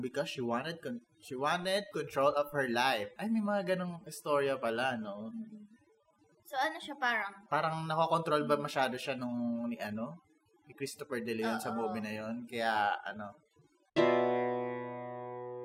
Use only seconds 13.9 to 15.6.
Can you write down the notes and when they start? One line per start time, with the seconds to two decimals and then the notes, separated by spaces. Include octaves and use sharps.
13.96 B2 F4 D5 E5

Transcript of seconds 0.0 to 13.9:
because she wanted con- she wanted control of her life. Ay, may mga ganong istorya pala, no? So, ano siya parang? Parang nakokontrol ba masyado siya nung ni ano? Ni Christopher De Leon sa Oo. movie na yon Kaya, ano,